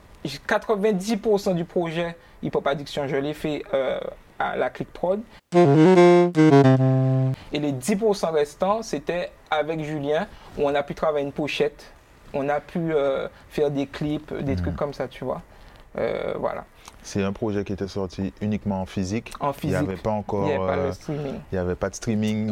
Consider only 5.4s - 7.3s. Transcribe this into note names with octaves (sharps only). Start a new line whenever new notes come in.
F3
C#3
D#3
F#3
F3
D#3
C#3
C3
C3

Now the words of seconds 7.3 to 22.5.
Et les 10% restants, c'était avec Julien, où on a pu travailler une pochette, on a pu euh, faire des clips, des trucs mhm. comme ça, tu vois. Euh, voilà. C'est un projet qui était sorti uniquement en physique. En physique. Il n'y avait pas encore. Il n'y avait n'y avait pas de streaming.